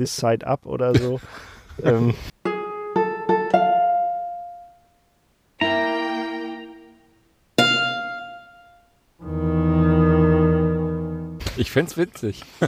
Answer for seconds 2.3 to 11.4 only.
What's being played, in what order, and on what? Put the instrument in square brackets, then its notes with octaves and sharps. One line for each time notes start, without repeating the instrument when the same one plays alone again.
[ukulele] G#4
A4
A4
F5
[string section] A#3 G5 [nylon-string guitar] E4 [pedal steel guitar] A#5
[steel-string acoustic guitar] F5
[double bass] E2 D#3